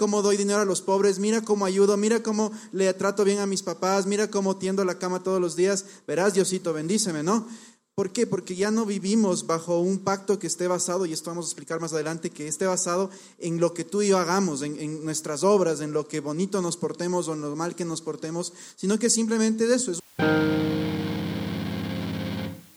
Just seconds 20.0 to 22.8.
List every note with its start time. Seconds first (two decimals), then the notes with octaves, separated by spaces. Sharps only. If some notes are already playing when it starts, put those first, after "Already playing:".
20.19 F2 G#2 D#3 G5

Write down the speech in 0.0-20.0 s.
cómo doy dinero a los pobres, mira cómo ayudo, mira cómo le trato bien a mis papás, mira cómo tiendo la cama todos los días. Verás, Diosito, bendíceme, ¿no? ¿Por qué? Porque ya no vivimos bajo un pacto que esté basado, y esto vamos a explicar más adelante, que esté basado en lo que tú y yo hagamos, en, en, nuestras obras, en lo que bonito nos portemos o en lo mal que nos portemos, sino que simplemente de eso, es